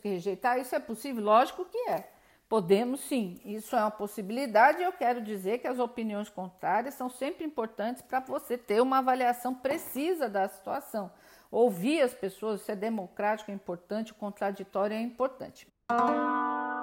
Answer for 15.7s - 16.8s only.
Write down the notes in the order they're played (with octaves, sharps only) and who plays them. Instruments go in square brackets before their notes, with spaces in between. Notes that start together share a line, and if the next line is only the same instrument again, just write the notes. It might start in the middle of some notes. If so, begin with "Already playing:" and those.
[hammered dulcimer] A#3
B3
D4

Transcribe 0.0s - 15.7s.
que rejeitar. Isso é possível? Lógico que é. Podemos sim, isso é uma possibilidade. Eu quero dizer que as opiniões contrárias são sempre importantes para você ter uma avaliação precisa da situação. Ouvir as pessoas, isso é democrático, é importante, o contraditório é importante.